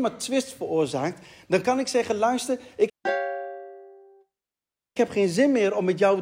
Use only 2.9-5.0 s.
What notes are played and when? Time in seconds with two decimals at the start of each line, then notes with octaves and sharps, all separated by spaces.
3.05 G4 C#5 F5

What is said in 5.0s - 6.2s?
heb geen zin meer om met jou